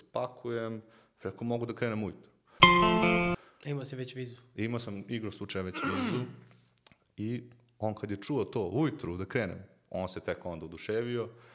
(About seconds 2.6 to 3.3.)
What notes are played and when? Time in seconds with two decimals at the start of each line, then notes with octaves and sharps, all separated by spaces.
2.63 F3 C6
2.82 A3
3.03 F3